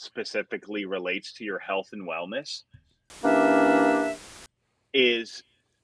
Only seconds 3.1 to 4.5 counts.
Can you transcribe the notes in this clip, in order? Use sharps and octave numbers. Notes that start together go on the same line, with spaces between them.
E3 A#3 C#4 D4 G4 E5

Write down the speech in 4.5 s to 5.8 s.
is